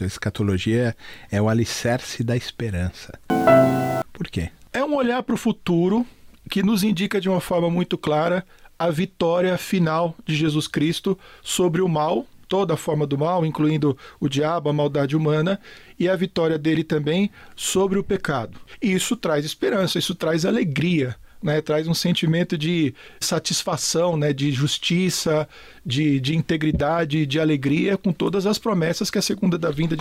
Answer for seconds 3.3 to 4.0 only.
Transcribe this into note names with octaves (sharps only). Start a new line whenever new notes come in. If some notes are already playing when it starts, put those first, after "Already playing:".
Already playing: E3 A3 C4 F#5
C3 E5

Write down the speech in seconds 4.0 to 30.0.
Por quê? É um olhar para o futuro que nos indica de uma forma muito clara a vitória final de Jesus Cristo sobre o mal, toda a forma do mal, incluindo o diabo, a maldade humana, e a vitória dele também sobre o pecado. E isso traz esperança, isso traz alegria. Né, traz um sentimento de satisfação, né, de justiça, de, de integridade, de alegria com todas as promessas que a segunda da vinda de